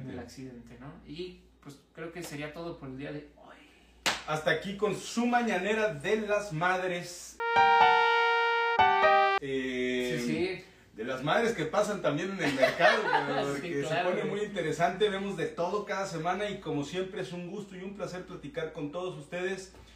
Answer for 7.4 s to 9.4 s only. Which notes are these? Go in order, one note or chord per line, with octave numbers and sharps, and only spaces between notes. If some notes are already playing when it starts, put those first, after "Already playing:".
Already playing: A#4
G5 A#5
F#5 A5
G4 F#5 A5
D#5 G5